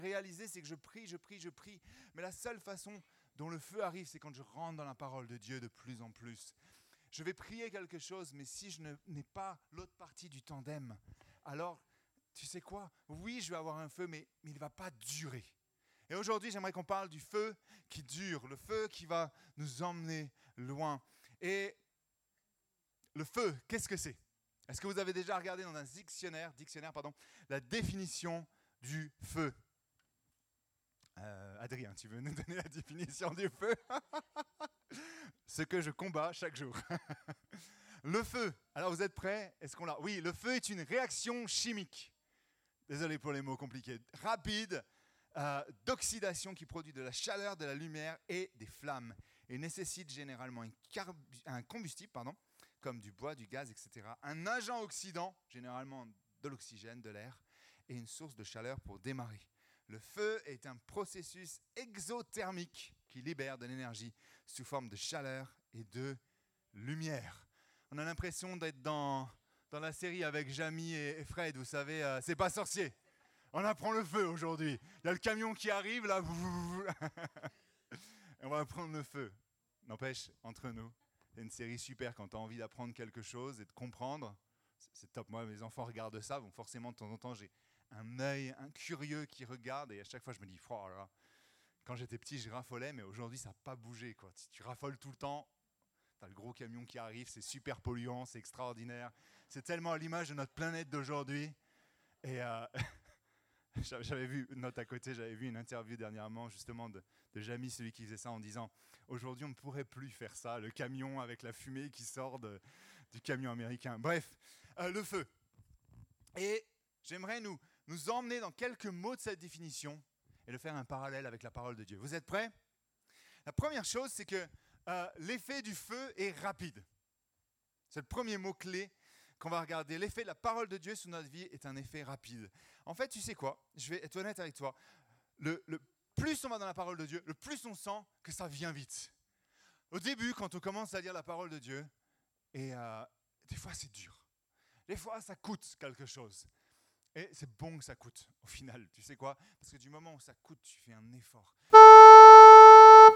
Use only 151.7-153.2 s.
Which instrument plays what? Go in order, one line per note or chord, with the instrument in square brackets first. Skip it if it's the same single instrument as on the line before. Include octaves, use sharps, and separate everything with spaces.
[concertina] A4